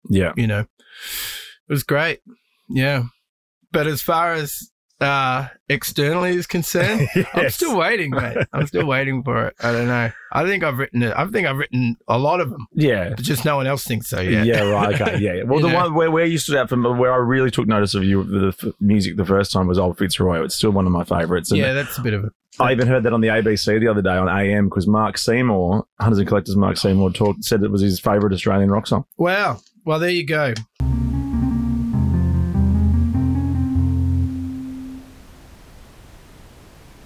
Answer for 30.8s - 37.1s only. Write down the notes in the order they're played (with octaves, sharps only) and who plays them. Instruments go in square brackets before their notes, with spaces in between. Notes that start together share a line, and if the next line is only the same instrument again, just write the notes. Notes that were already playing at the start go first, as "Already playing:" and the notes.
Already playing: [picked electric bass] C#2 C3
A#3
C#4
C#2 C3 A#3
C4
A#3
E2 C3 G#3
F3
F3
E2 C3 G3
G#3
A#3
F2 C3 C4
C#4
C4
F2 C3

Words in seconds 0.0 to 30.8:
Yeah. You know, it was great. Yeah, but as far as uh externally is concerned, I'm still waiting, mate. I'm still waiting for it. I don't know. I think I've written it. I think I've written a lot of them, Yeah. but just no one else thinks so Yeah. yet. right. Okay. Yeah. yeah. Well, the know? one where, where you stood out from where I really took notice of you, the f- music the first time was Old Fitzroy. It's still one of my favorites. Yeah, that's a bit of a. I even heard that on the ABC the other day on AM because Mark Seymour, Hunters and Collectors Mark Seymour, talked said it was his favorite Australian rock song. Wow. Well, there you go.